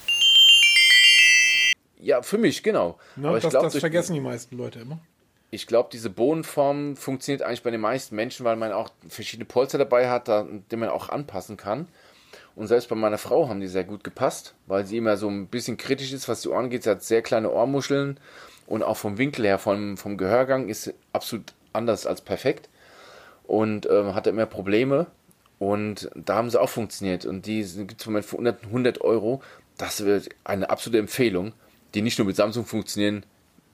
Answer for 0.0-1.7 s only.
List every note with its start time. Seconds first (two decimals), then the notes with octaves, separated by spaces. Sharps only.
0.08 F7
0.21 G7
0.35 G7
0.49 F7
0.63 D7
0.76 C7
0.90 B6
1.04 F7
1.18 E7